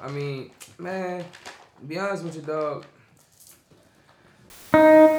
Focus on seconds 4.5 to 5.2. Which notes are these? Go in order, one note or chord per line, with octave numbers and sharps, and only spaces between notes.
D#4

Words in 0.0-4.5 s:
I mean, man, be honest with you, dog.